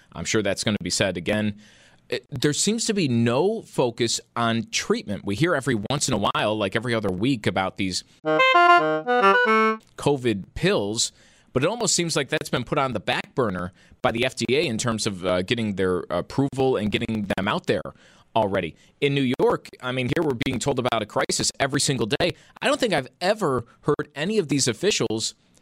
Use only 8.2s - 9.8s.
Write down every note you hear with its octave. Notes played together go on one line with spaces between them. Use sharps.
D#3
C5
F4
F4
D#3
B3
G3
B4
A3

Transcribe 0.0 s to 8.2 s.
I'm sure that's going to be said again. It, there seems to be no focus on treatment. We hear every once in a while, like every other week, about these